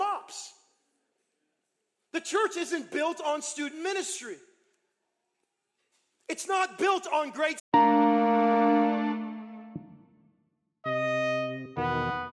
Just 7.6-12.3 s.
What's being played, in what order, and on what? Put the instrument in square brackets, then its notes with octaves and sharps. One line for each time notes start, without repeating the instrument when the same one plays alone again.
[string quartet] A3 [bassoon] A#3 [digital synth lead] D4 [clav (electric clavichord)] A#5
[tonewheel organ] C3 [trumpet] D#5
[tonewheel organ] E2 B2 D#3 [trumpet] B3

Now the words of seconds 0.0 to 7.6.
mops. The church isn't built on student ministry. It's not built on great